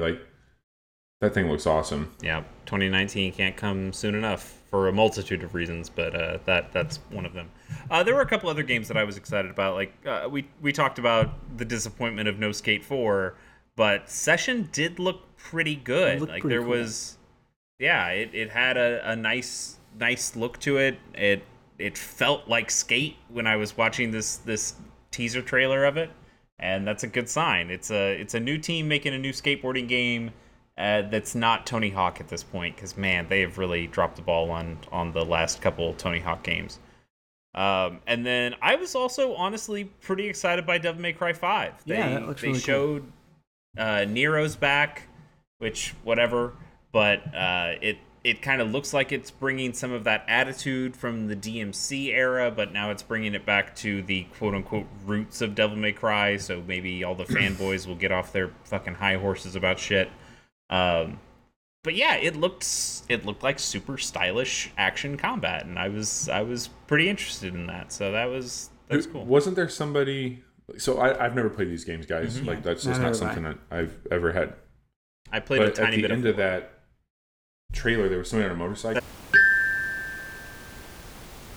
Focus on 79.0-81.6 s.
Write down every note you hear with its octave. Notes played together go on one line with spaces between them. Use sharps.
G6 A6